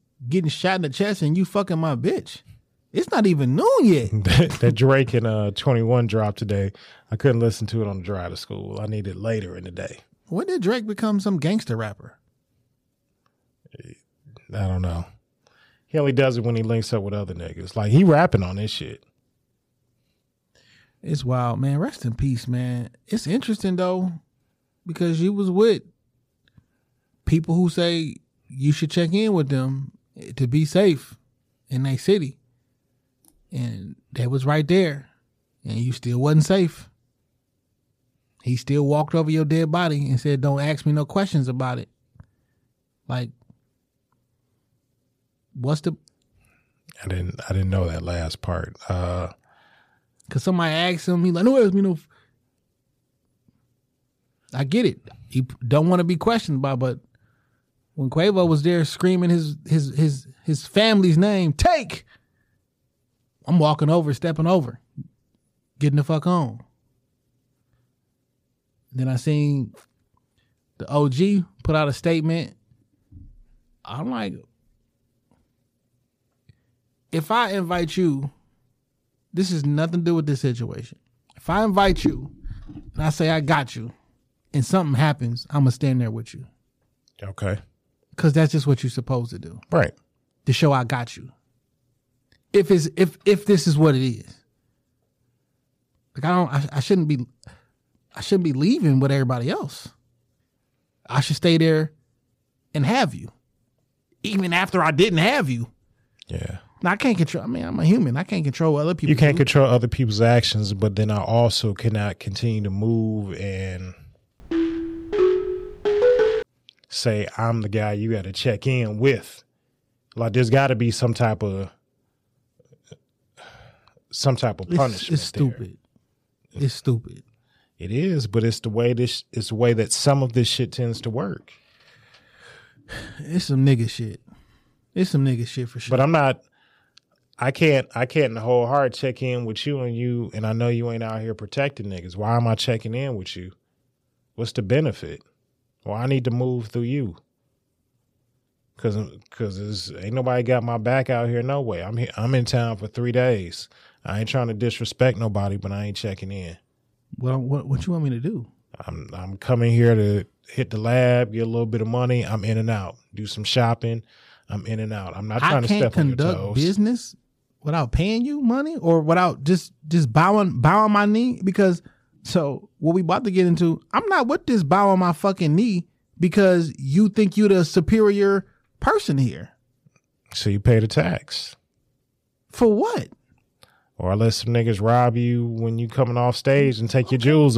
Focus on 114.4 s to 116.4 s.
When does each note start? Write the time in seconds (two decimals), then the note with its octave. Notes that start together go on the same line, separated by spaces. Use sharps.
114.51 E4
115.13 G#4
115.18 F#4
115.85 G#4
116.02 B4
116.19 A4